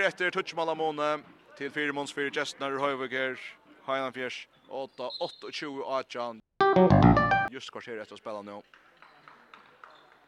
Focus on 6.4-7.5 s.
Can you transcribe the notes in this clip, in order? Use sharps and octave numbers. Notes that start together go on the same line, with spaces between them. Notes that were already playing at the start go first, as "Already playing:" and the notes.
G4
F#3
G1
A#1
D5
G5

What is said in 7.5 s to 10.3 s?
just kort efter att spela nu.